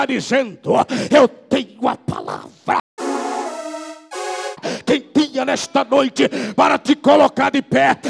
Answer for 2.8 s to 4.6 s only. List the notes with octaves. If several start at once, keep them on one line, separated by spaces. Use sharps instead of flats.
B3 C#4 F4 F#4 G#4 A4
D#4 E5
F#4 G#4 C5 C#5 F#5 G#5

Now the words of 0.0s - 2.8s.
dizendo: Eu tenho a palavra